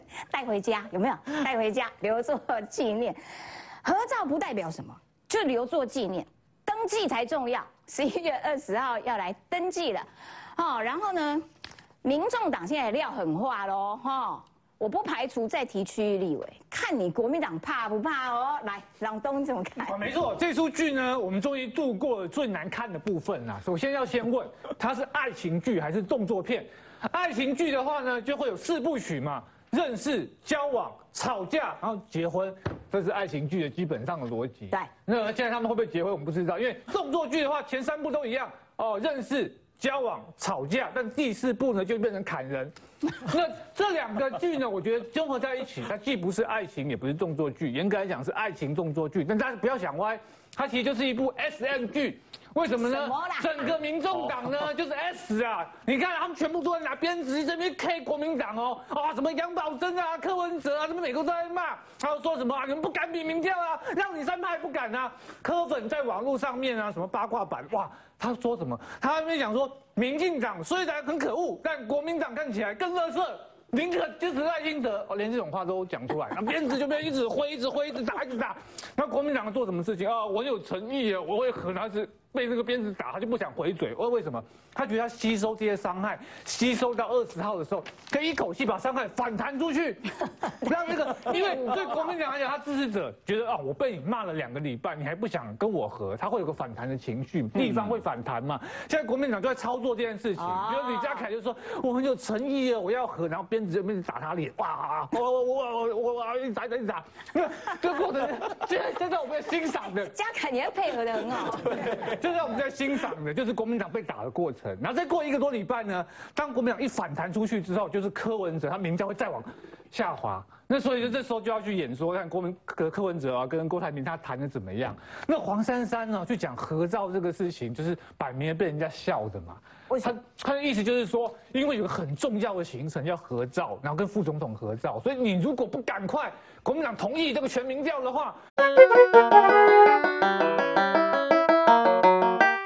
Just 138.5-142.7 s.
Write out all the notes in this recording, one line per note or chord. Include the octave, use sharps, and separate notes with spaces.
C#4 C#5
F#4 C5
A#4
F#4 B4
A#3 A#4
A#3 G#4
G4
G#4 B4
F#4
D4
F#4
G3
E3
C#4
G3
E4
C#4
E4
E4
A#3
F#3
F#3
A#3
G4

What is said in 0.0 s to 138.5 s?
带回家有没有？带回家留作纪念。合照不代表什么，就留作纪念，登记才重要。十一月二十号要来登记了，哦，然后呢，民众党现在料很化喽，哈。”我不排除再提区域立委，看你国民党怕不怕哦。来，朗东怎么看？没错，这出剧呢，我们终于度过了最难看的部分啦。首先要先问，它是爱情剧还是动作片？爱情剧的话呢，就会有四部曲嘛：认识、交往、吵架，然后结婚。这是爱情剧的基本上的逻辑。对。那现在他们会不会结婚，我们不知道。因为动作剧的话，前三部都一样哦，认识。交往吵架，但第四部呢就变成砍人。那这两个剧呢，我觉得综合在一起，它既不是爱情，也不是动作剧，严格来讲是爱情动作剧。但大家不要想歪，它其实就是一部 S M 剧。为什么呢？整个民众党呢就是 S 啊！你看他们全部都在拿鞭子这边 K 国民党哦啊，什么杨宝珍啊、柯文哲啊，什么美国都在骂，还有说什么啊，你们不敢比民调啊，让你三派不敢啊。柯粉在网络上面啊，什么八卦版哇，他说什么？他那边讲说，民进党虽然很可恶，但国民党看起来更乐色。宁可支持赖清德，哦，连这种话都讲出来，那鞭子就被一直挥，一直挥，一直打，一直打。那国民党做什么事情啊？我有诚意啊，我会可能是。被这个鞭子打，他就不想回嘴。为为什么？他觉得他吸收这些伤害，吸收到二十号的时候，可以一口气把伤害反弹出去，让那个，因为对国民党来讲，他支持者觉得啊，我被你骂了两个礼拜，你还不想跟我和，他会有个反弹的情绪，地方会反弹嘛。现在国民党就在操作这件事情，比如李家凯就说我很有诚意啊，我要和，然后鞭子就鞭子打他脸，哇，我我我我我一打一打一打，这个 过程现在现在我们在欣赏的，家凯你还配合的很好。就在我们在欣赏的，就是国民党被打的过程。然后再过一个多礼拜呢，当国民党一反弹出去之后，就是柯文哲他名将会再往下滑。那所以就这时候就要去演说，看国民柯柯文哲啊跟郭台铭他谈的怎么样。那黄珊珊呢，就讲合照这个事情，就是摆明了被人家笑的嘛。他他的意思就是说，因为有个很重要的行程要合照，然后跟副总统合照，所以你如果不赶快，国民党同意这个全民调的话，